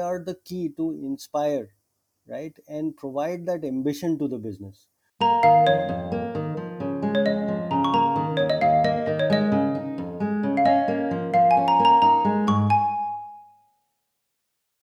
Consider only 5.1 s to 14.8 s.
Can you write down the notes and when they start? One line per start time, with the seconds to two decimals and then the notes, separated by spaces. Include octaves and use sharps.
5.20 A#3 A#5
5.43 D#3 F5
5.67 F2 C#5
5.89 F2
6.12 A#3
6.35 D#3
6.57 F3
6.80 C#3
7.02 G#3
7.15 C#5
7.25 F2 D#5
7.48 F3
7.71 C#3 A#5
7.84 C#6
7.93 A#3 A#5
8.16 D#3
8.37 D#2 C#5
8.50 D#5
8.61 D#2 F5
8.84 A#3 D#5
9.06 D#3 D#5
9.19 C#5
9.30 G#3 D#5
9.52 C#3
9.75 D#4
9.98 F2
10.20 G#3
10.43 C#3
10.57 F5
10.65 C#4 D#5
10.88 A#3
11.11 F3
11.34 F3 F5
11.51 G#5
11.57 C#4
11.68 A#5
11.79 A#3
11.85 A#5
12.02 D#4 A#5
12.25 G#3
12.47 G#2 C#6
12.70 G#5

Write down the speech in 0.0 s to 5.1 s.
are the key to inspire right and provide that ambition to the business.